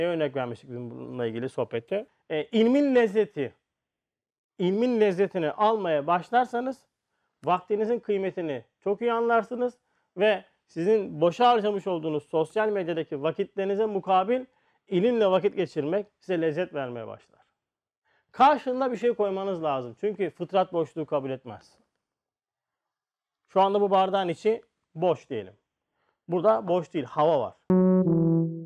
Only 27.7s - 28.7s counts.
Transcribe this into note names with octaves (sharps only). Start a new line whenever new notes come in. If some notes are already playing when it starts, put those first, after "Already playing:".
Already playing: F#3
E3